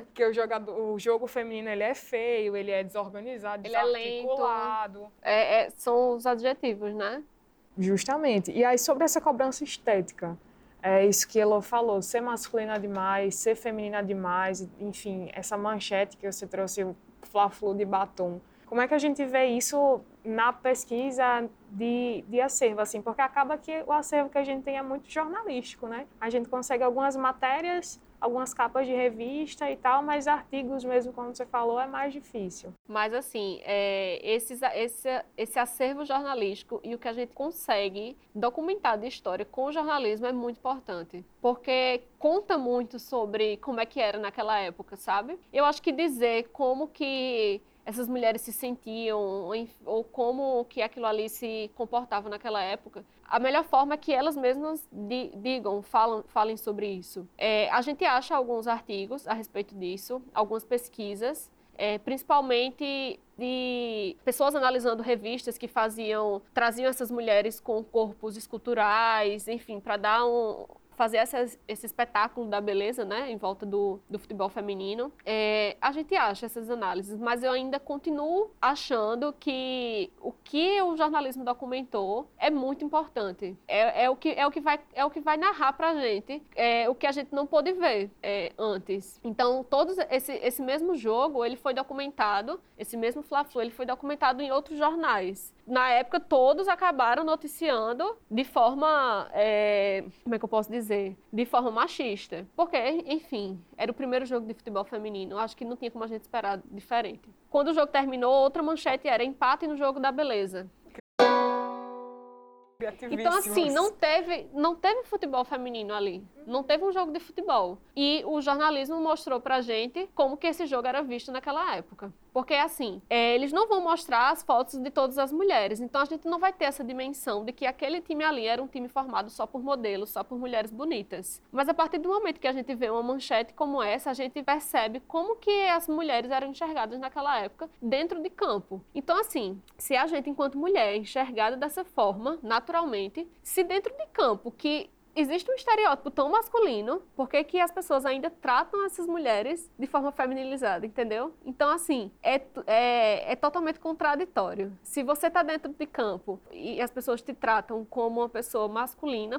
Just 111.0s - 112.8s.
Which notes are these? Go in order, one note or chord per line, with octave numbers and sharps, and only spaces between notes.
B3 G4 B4 C#5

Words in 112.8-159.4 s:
Então, assim, não teve, não teve futebol feminino ali. Não teve um jogo de futebol. E o jornalismo mostrou pra gente como que esse jogo era visto naquela época. Porque, assim, é, eles não vão mostrar as fotos de todas as mulheres. Então, a gente não vai ter essa dimensão de que aquele time ali era um time formado só por modelos, só por mulheres bonitas. Mas, a partir do momento que a gente vê uma manchete como essa, a gente percebe como que as mulheres eram enxergadas naquela época dentro de campo. Então, assim, se a gente, enquanto mulher, é enxergada dessa forma, naturalmente, se dentro de campo, que existe um estereótipo tão masculino, por que, as pessoas ainda tratam essas mulheres de forma feminilizada, entendeu? Então, assim, é, é, é totalmente contraditório. Se você está dentro de campo e as pessoas te tratam como uma pessoa masculina,